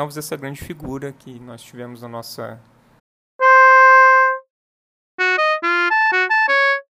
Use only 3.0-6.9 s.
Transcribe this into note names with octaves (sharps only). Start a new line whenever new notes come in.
C5
F#4
D#5
F4
A5
F#4
A5
C#5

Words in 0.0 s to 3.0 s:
Alves é essa grande figura que nós tivemos na nossa